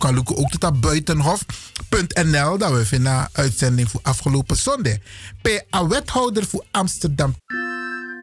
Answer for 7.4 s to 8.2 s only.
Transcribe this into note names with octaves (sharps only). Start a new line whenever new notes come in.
B3 F4 E6 G6 A6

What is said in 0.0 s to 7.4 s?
al lukken ook tot buitenhof.nl. Dat we vinden uitzending voor afgelopen zondag. P. A wethouder voor Amsterdam